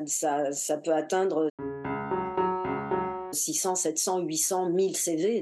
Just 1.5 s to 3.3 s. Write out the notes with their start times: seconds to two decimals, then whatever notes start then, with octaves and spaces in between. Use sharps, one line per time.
1.59 C#3
1.84 C#2
2.11 F#3
2.37 F#3
2.64 C#2
2.91 F#3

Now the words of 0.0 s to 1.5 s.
ça, ça peut atteindre